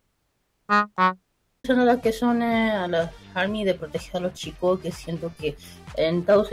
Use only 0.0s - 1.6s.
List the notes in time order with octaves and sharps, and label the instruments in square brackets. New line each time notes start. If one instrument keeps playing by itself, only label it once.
[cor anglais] G#3
F#3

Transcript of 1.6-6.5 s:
son a las que son eh, a las army de proteger a los chicos que siento que en Estados